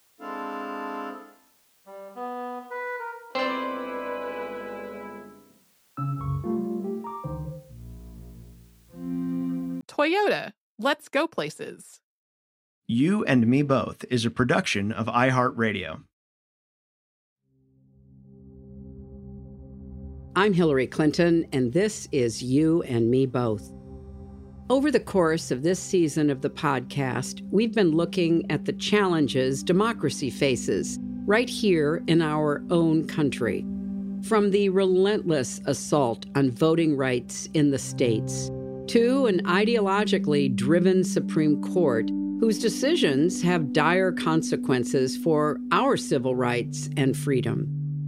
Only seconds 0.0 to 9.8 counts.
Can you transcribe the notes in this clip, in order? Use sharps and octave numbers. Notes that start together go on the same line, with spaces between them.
G#3 C4 D4 E4 A4 F5
G3
B3
B4
A#4
G1 G#3 C4 E4 B4 C5 D5
C#3 C#4 E6
C2 F#2 C#3 C#6
G3 A3 F4
A3 G4
A#5 D6
C#2 D3 D#3 C5
A#1
F3 C4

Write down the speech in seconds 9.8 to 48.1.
Toyota, let's go places. You and Me Both is a production of iHeartRadio. I'm Hillary Clinton, and this is You and Me Both. Over the course of this season of the podcast, we've been looking at the challenges democracy faces right here in our own country. From the relentless assault on voting rights in the states to an ideologically driven Supreme Court whose decisions have dire consequences for our civil rights and freedom.